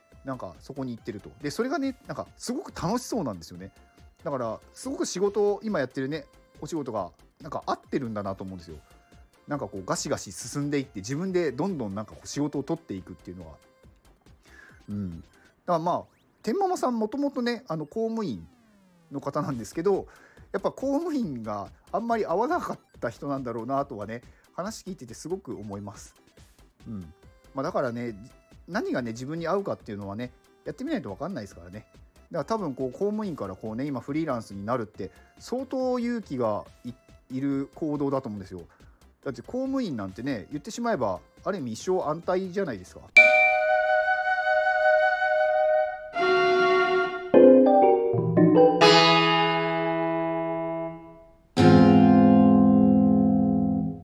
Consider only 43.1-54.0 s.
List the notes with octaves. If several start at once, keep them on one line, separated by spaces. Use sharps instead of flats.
D#5 F#5 D7
F#4 F5
C4 D4 F4 G#4 B4 C5
D5 G5
F#4 G4 A#4
A#2 E3
F3 D4 D#4 F#4
A4 B4 G5
E3 G#4
E2 G#2 C4 F4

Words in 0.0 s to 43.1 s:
なんかそこに行ってると。でそれがねなんかすごく楽しそうなんですよね。だからすごく仕事を今やってるねお仕事がなんか合ってるんだなと思うんですよ。なんかこうガシガシ進んでいって自分でどんどんなんかこう仕事を取っていくっていうのは。うん。からまあ天ママさんもともとねあの公務員の方なんですけどやっぱ公務員があんまり合わなかった人なんだろうなとはね話聞いててすごく思います。うんまあ、だからね何がね自分に合うかっていうのはねやってみないと分かんないですからね。だから多分こう公務員からこうね今フリーランスになるって相当勇気がいる行動だと思うんですよ。だって公務員なんてね言ってしまえばある意味一生安泰じゃないですか。